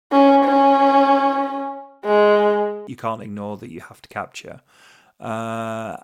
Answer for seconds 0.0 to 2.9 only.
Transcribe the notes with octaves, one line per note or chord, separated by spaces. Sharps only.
C#4
C#4
G#3